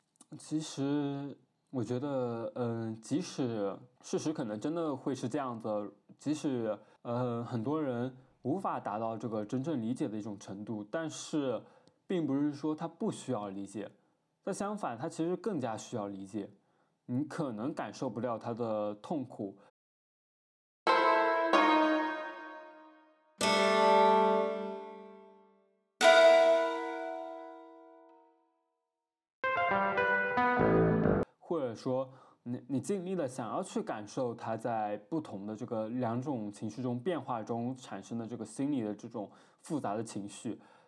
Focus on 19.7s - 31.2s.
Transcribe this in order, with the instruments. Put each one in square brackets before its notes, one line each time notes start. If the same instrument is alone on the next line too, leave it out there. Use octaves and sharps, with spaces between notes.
[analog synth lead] E4 [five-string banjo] A4 A#4 C5
[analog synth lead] D#4 [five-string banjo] F4 C#5
[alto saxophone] G3 [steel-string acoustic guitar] A3 D4
[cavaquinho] E4 A#4 F#5
[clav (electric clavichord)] C5
F5
G3
B4
B3
A1
G1